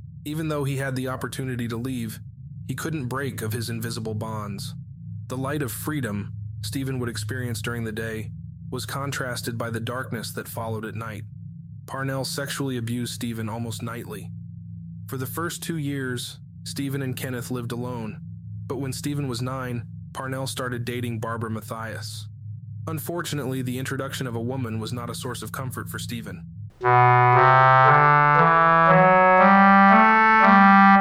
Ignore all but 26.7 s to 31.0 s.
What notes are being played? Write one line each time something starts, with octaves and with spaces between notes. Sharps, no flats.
B2
C3
D3
E3
F#3
G3
A3
G3